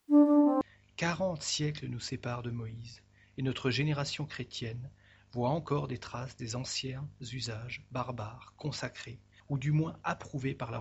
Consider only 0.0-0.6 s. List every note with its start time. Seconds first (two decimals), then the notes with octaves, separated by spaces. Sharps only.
0.09 D4
0.26 D4
0.44 C4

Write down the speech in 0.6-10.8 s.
Quarante siècles nous séparent de Moïse, et notre génération chrétienne voit encore des traces des anciens usages barbares consacrés, ou du moins approuvés par la